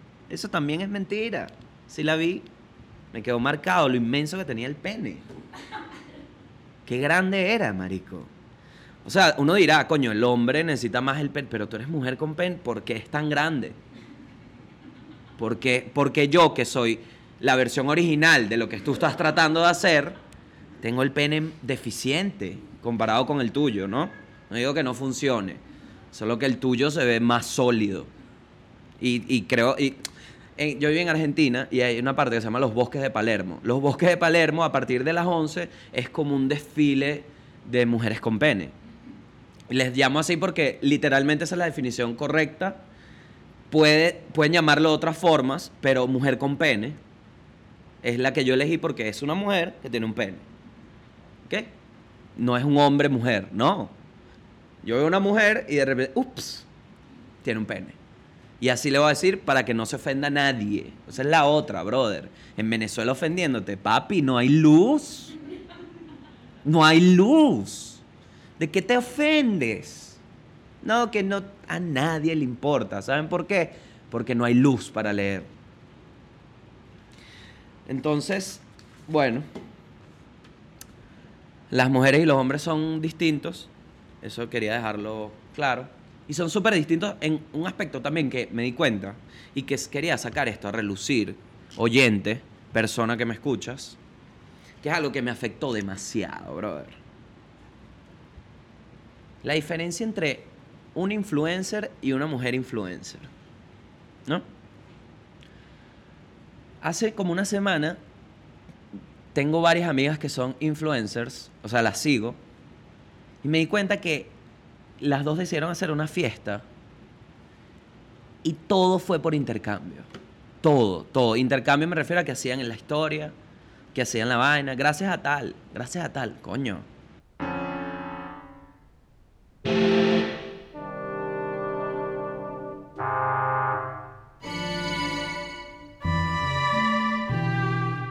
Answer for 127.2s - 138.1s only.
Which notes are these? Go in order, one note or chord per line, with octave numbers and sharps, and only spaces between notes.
F2 D3 C#4
E3 F3 G3 A3 G4
C3 D#3 G3 D4
G#2 C3
G#1 F3 D4 B5 C#7
F2 E3 D5 B5
C#3
A3
B2 D3 E3 G4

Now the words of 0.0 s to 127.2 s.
Eso también es mentira. Sí la vi. Me quedó marcado lo inmenso que tenía el pene. Qué grande era, marico. O sea, uno dirá, coño, el hombre necesita más el pene, pero tú eres mujer con pene, ¿por qué es tan grande? Porque, porque yo, que soy la versión original de lo que tú estás tratando de hacer, tengo el pene deficiente comparado con el tuyo, ¿no? No digo que no funcione, solo que el tuyo se ve más sólido. Y, y creo, y, yo vivo en Argentina y hay una parte que se llama los bosques de Palermo. Los bosques de Palermo, a partir de las 11, es como un desfile de mujeres con pene. Les llamo así porque literalmente esa es la definición correcta. Puede, pueden llamarlo de otras formas, pero mujer con pene es la que yo elegí porque es una mujer que tiene un pene. ¿Ok? No es un hombre mujer, no. Yo veo una mujer y de repente, ups, tiene un pene. Y así le voy a decir para que no se ofenda a nadie. Esa es la otra, brother. En Venezuela ofendiéndote, papi, no hay luz. No hay luz. ¿De qué te ofendes? No, que no a nadie le importa. ¿Saben por qué? Porque no hay luz para leer. Entonces, bueno, las mujeres y los hombres son distintos. Eso quería dejarlo claro. Y son súper distintos en un aspecto también que me di cuenta y que quería sacar esto a relucir, oyente, persona que me escuchas, que es algo que me afectó demasiado, brother. La diferencia entre un influencer y una mujer influencer. ¿No? Hace como una semana tengo varias amigas que son influencers, o sea, las sigo, y me di cuenta que las dos decidieron hacer una fiesta y todo fue por intercambio. Todo, todo. Intercambio me refiero a que hacían en la historia, que hacían la vaina, gracias a tal, gracias a tal, coño.